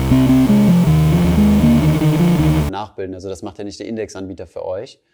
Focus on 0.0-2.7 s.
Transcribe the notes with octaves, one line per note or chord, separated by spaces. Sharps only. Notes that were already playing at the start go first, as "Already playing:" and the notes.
Already playing: C2
C3 C4
C4
C3 G#3
F3
D#2 D#3
F3
D#2
G#3
D3 A#3
D#3
D3 D#3
F3
D2 D#3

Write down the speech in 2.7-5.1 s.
nachbilden. Also das macht ja nicht der Indexanbieter für euch.